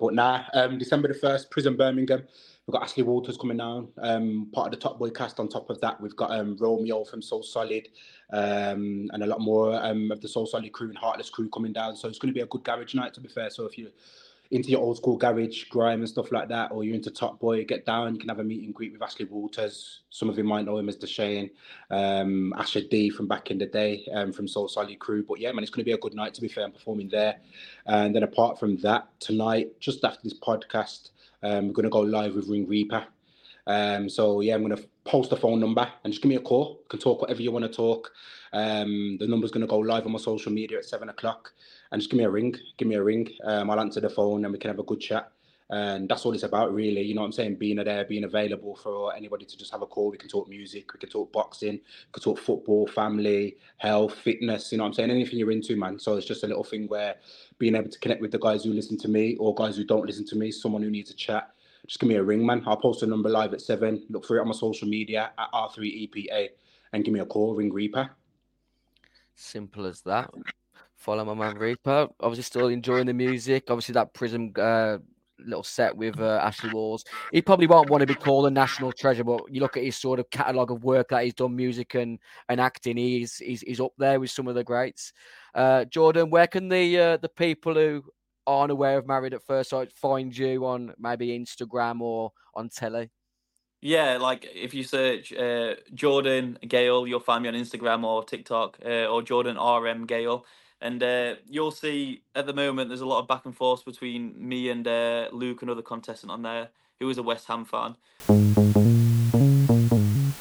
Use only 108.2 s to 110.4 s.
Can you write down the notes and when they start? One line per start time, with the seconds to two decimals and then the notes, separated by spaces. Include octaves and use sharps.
108.29 G#2
108.57 G#2
108.76 G#2
108.85 A#2
109.34 A#2
109.41 C#3
109.69 A#2
109.91 A#2
109.97 G#2
110.15 C#3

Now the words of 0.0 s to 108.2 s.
But nah, um, December the 1st, Prism Birmingham. We've got Ashley Walters coming down, um, part of the Top Boy cast. On top of that, we've got um, Romeo from So Solid um, and a lot more um, of the So Solid crew and Heartless crew coming down. So it's going to be a good garage night, to be fair. So if you're into your old school garage, grime and stuff like that, or you're into Top Boy, get down. You can have a meet and greet with Ashley Walters. Some of you might know him as Dushane, um, Asher D from back in the day, um, from So Solid Crew. But yeah, man, it's going to be a good night. To be fair, I'm performing there. And then apart from that, tonight, just after this podcast, um, we're going to go live with Ring Reaper. Um, so yeah, I'm going to post the phone number and just give me a call. You can talk whatever you want to talk. Um, the number's going to go live on my social media at seven o'clock, and just give me a ring. Give me a ring. Um, I'll answer the phone and we can have a good chat. And that's all it's about, really. You know what I'm saying? Being there, being available for anybody to just have a call. We can talk music, we can talk boxing, we can talk football, family, health, fitness. You know what I'm saying? Anything you're into, man. So it's just a little thing where being able to connect with the guys who listen to me or guys who don't listen to me, someone who needs a chat, just give me a ring, man. I'll post a number live at seven. Look for it on my social media at R3EPA and give me a call, Ring Reaper. Simple as that. Follow my man Reaper. Obviously, still enjoying the music. Obviously, that Prism uh, little set with uh, Ashley Walls. He probably won't want to be called a national treasure, but you look at his sort of catalogue of work that he's done, music and, and acting. He's, he's he's up there with some of the greats. Uh, Jordan, where can the uh, the people who aren't aware of Married at First Sight find you on maybe Instagram or on telly? Yeah, like if you search uh, Jordan Gayle, you'll find me on Instagram or TikTok uh, or Jordan RM Gayle. And uh, you'll see at the moment there's a lot of back and forth between me and uh, Luke, another contestant on there, who is a West Ham fan.